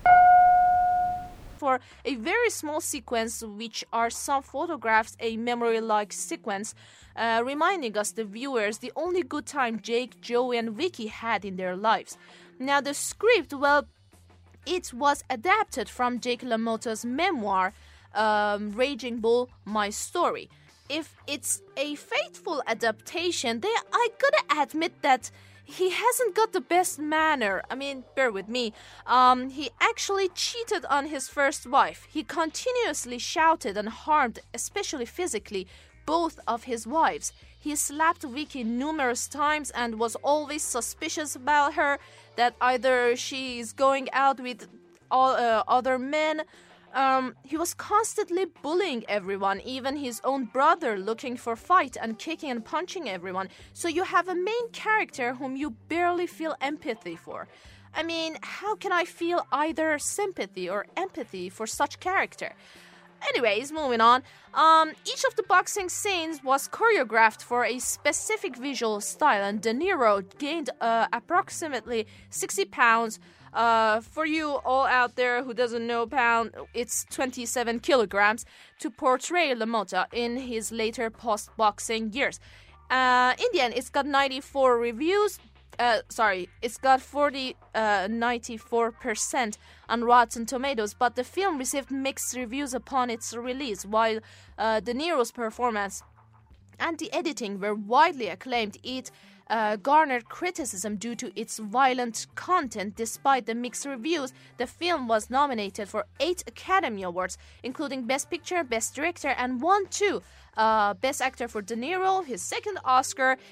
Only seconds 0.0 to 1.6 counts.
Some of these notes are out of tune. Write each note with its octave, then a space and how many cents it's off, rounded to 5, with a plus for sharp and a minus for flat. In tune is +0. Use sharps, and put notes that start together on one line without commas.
F#5 -45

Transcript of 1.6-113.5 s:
for a very small sequence, which are some photographs, a memory-like sequence, uh, reminding us, the viewers, the only good time Jake, Joey, and Vicky had in their lives. Now, the script, well, it was adapted from Jake LaMotta's memoir, um, Raging Bull: My Story if it's a faithful adaptation, then I gotta admit that he hasn't got the best manner. I mean, bear with me. Um, he actually cheated on his first wife. He continuously shouted and harmed, especially physically, both of his wives. He slapped Vicky numerous times and was always suspicious about her that either she is going out with all, uh, other men um, he was constantly bullying everyone, even his own brother, looking for fight and kicking and punching everyone. So you have a main character whom you barely feel empathy for. I mean, how can I feel either sympathy or empathy for such character? Anyways, moving on. Um, each of the boxing scenes was choreographed for a specific visual style, and De Niro gained uh, approximately 60 pounds. Uh, for you all out there who doesn't know pound, it's 27 kilograms to portray LaMotta in his later post-boxing years. Uh, in the end, it's got 94 reviews, uh, sorry, it's got 40, uh, 94% on Rotten Tomatoes, but the film received mixed reviews upon its release, while uh, De Niro's performance and the editing were widely acclaimed. It uh, garnered criticism due to its violent content. Despite the mixed reviews, the film was nominated for eight Academy Awards, including Best Picture, Best Director, and won two uh, Best Actor for De Niro, his second Oscar,